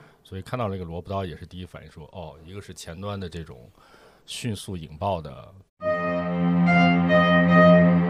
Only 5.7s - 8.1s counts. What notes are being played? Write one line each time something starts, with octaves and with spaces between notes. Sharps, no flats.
F2 F3 C4 D#5
F5
D#5
D#5